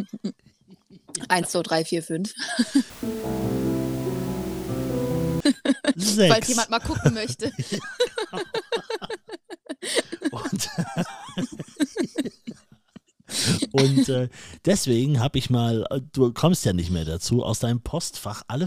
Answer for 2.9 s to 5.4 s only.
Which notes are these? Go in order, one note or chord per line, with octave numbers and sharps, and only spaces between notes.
A3
C2
C3
E4
A2
F#3
C2
C2
C3
B3
E2